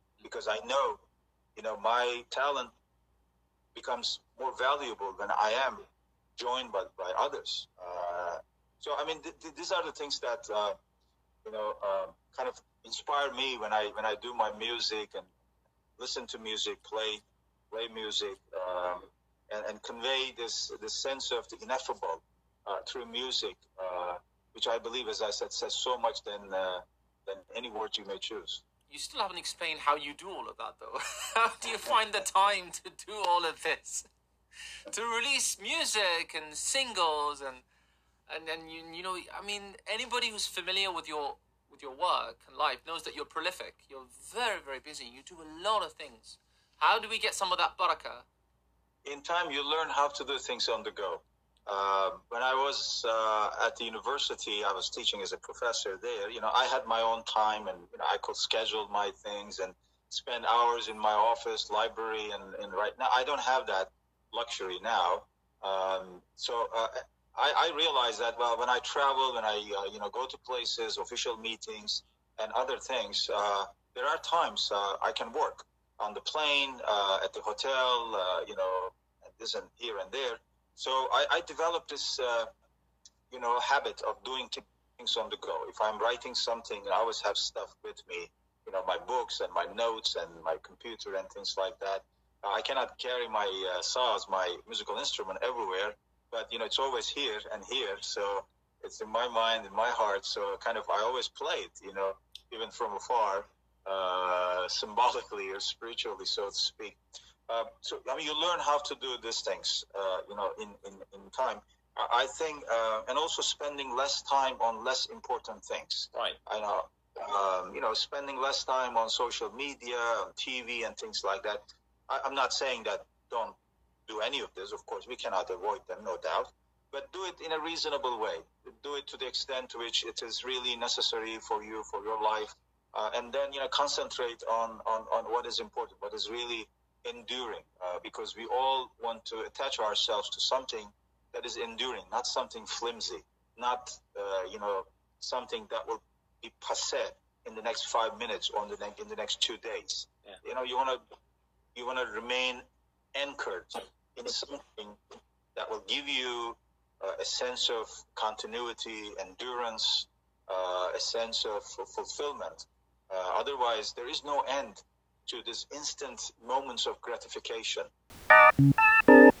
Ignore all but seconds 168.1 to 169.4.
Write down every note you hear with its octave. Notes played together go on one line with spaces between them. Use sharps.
D#5 F#5 A5 A#5 D6
C#3
A5 E6
C4 D4 G#4 A#4 A5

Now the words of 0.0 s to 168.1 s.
Because I know, you know, my talent becomes more valuable when I am joined by, by others. Uh, so, I mean, th- th- these are the things that, uh, you know, uh, kind of inspire me when I when I do my music and listen to music, play play music, um, and, and convey this this sense of the ineffable uh, through music, uh, which I believe, as I said, says so much than uh, than any words you may choose. You still haven't explained how you do all of that, though. how do you find the time to do all of this? To release music and singles and and and you you know I mean anybody who's familiar with your with your work and life knows that you're prolific. You're very very busy. You do a lot of things. How do we get some of that barakah? in time you learn how to do things on the go. Uh, when I was uh, at the university, I was teaching as a professor there. You know, I had my own time, and you know, I could schedule my things and spend hours in my office, library, and, and right now I don't have that luxury now. Um, so uh, I, I realize that well, when I travel, when I uh, you know go to places, official meetings, and other things, uh, there are times uh, I can work on the plane, uh, at the hotel, uh, you know, this and here and there. So I, I developed this, uh, you know, habit of doing things on the go. If I'm writing something, I always have stuff with me, you know, my books and my notes and my computer and things like that. I cannot carry my saz, my musical instrument, everywhere, but you know, it's always here and here. So it's in my mind, in my heart. So kind of, I always play it, you know, even from afar uh, symbolically or spiritually, so to speak. Uh, so I mean, you learn how to do these things, uh, you know, in in, in time. I think, uh, and also spending less time on less important things. Right. I know, um, you know, spending less time on social media, on TV, and things like that. I, I'm not saying that don't do any of this. Of course, we cannot avoid them, no doubt. But do it in a reasonable way. Do it to the extent to which it is really necessary for you, for your life, uh, and then you know concentrate on, on on what is important, what is really enduring, uh, because we all want to attach ourselves to something that is enduring, not something flimsy. not uh, you know something that will be passé in the next five minutes or in the, ne- in the next two days. Yeah. You know, you want to you want to remain anchored in something that will give you uh, a sense of continuity, endurance, uh, a sense of fu- fulfillment. Uh, otherwise, there is no end to this instant moments of gratification,